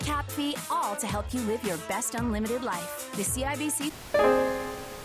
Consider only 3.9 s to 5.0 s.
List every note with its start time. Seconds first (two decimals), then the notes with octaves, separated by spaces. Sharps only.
4.14 D5
4.19 G#4
4.24 C4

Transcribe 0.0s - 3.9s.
cap fee, all to help you live your best unlimited life. The CIBC